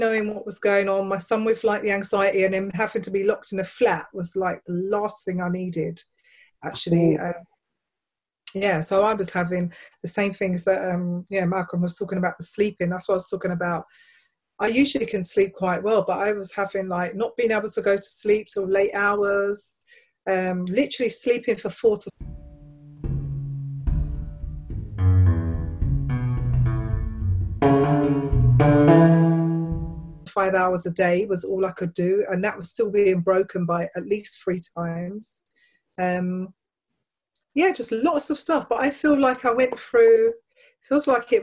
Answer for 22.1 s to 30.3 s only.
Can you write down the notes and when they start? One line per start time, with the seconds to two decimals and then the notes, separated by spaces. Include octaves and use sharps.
22.21 D3
23.04 C#3
23.87 D3
24.14 D3
24.43 D3
24.70 G#2
24.98 F#2
25.26 E2
25.54 D3
25.82 C#3
26.09 B2
26.37 B2
26.53 B2
26.65 A2
26.93 A2
27.21 F#2
27.41 A2
27.62 C#3
27.83 D3
28.03 C#3
28.32 B2
28.60 D3
28.87 E3
29.71 D3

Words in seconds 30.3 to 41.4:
five hours a day was all I could do, and that was still being broken by at least three times. Um, yeah, just lots of stuff. But I feel like I went through. Feels like it